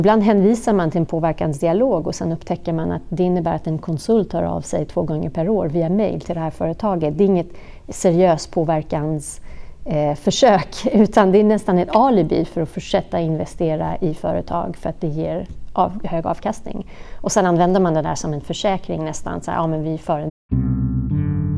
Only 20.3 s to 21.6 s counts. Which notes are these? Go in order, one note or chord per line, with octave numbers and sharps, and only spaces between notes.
C2 B2 G3 C4
G#1 F#2 D3